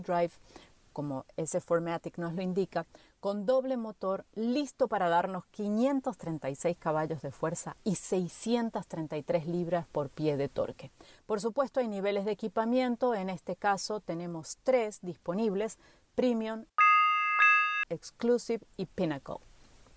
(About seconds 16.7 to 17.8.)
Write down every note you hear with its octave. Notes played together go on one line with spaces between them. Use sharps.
D#6 G#6 C7 E7
D#6 G#6 C7 E7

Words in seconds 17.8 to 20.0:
Exclusive y Pinnacle.